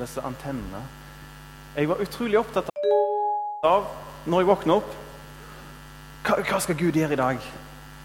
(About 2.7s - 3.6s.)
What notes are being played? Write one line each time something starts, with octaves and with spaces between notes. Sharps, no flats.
D5
G#4
G#5